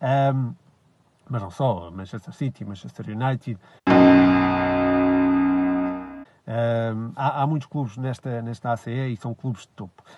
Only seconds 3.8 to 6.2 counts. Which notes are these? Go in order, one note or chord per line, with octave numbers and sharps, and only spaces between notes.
B1 F#2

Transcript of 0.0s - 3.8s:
um, mas não só, Manchester City, Manchester United,